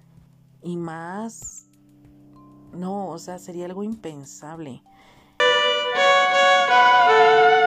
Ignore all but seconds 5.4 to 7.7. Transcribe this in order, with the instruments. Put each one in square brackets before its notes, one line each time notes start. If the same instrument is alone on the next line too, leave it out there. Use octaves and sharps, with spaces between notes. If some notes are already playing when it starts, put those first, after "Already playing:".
Already playing: [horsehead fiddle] B4 [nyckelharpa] D5
[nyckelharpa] C#5 [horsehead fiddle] F#5
[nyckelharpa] C#5
[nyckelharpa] B4 [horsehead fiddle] F#5
[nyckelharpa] A4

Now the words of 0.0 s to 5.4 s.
y más... No, o sea, sería algo impensable,